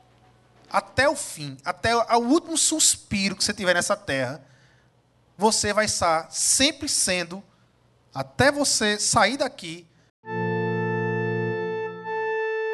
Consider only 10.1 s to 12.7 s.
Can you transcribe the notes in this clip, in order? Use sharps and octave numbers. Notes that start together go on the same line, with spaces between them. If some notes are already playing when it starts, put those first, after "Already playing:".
A#2 F3 A4 A5
A4 A5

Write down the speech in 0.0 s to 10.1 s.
Até o fim, até o último suspiro que você tiver nessa terra, você vai estar sempre sendo, até você sair daqui,